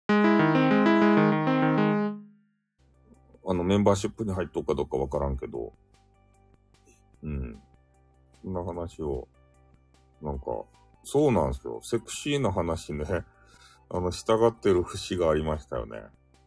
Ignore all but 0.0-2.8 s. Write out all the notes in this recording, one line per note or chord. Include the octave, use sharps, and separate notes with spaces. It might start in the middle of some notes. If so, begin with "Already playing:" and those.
G#3
E4
D#3
C4
G#3
E4
G#3
D#3
D#3
C4
D#3
G#3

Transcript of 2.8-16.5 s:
あのメンバーシップに入っとくかどうかわからんけど、うん。そんな話を、なんか、そうなんですよ。セクシーな話ね、あの、従ってる節がありましたよね。